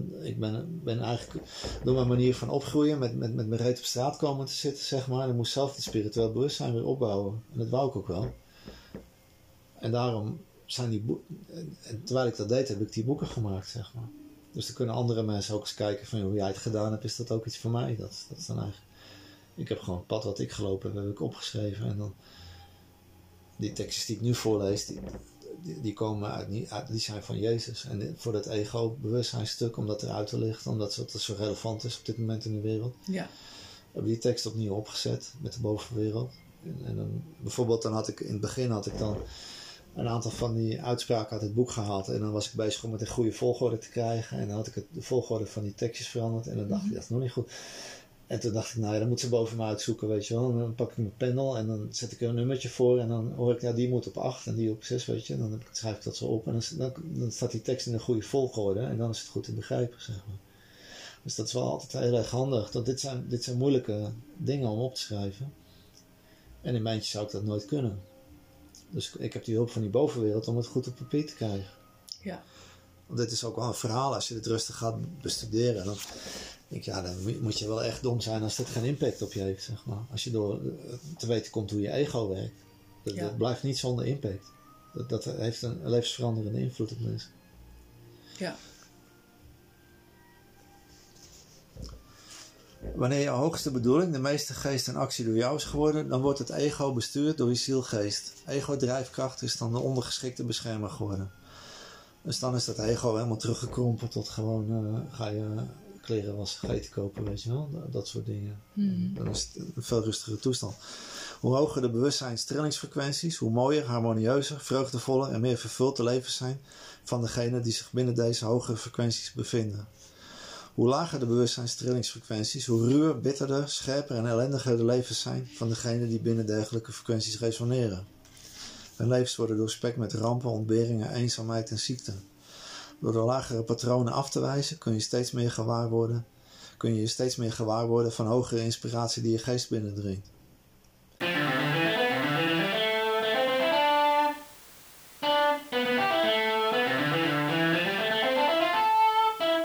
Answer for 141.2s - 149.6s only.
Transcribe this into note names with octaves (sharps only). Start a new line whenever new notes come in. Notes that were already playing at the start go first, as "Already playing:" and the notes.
F3
D3
C3
D3
E3
A3
B3
C3
D3
E3
E3
G3
A3
A3
C4
C4
E4
D4
D4
B3
B3
G4
E4
A3
B3
C3
D3
E3
D3
E3
F3
G3
A3
A3
C4
D4
E4
F4
A4
E4